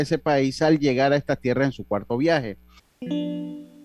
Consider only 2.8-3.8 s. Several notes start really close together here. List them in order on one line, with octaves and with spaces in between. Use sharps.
B3 F3 D4